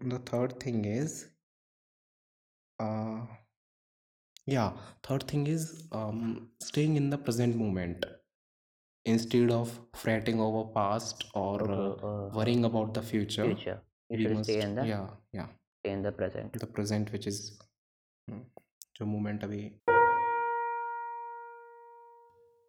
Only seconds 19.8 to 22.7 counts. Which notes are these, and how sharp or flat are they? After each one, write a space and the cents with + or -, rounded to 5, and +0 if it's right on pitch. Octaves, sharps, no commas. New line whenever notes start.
A#4 +15